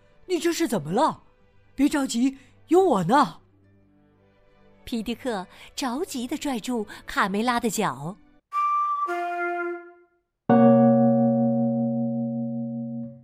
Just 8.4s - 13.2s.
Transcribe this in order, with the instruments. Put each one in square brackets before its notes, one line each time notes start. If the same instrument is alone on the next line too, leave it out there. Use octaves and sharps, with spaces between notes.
[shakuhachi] D6
F4
[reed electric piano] C3 A#3 C#5 F#5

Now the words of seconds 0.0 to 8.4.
你这是怎么了？别着急，有我呢。皮迪克着急的拽住卡梅拉的脚，